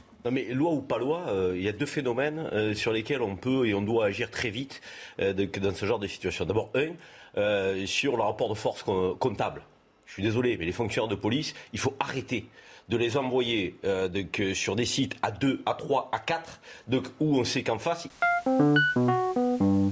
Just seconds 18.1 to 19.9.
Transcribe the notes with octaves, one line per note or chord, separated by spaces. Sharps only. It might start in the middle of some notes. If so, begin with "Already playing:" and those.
F5
C4
D3
F#6
B2
F#4
B3
G2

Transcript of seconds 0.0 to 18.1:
Non mais loi ou pas loi, euh, il y a deux phénomènes euh, sur lesquels on peut et on doit agir très vite euh, dans ce genre de situation. D'abord, un, sur le rapport de force comptable. Je suis désolé, mais les fonctionnaires de police, il faut arrêter de les envoyer sur des sites à 2, à 3, à 4, de, où on sait qu'en face,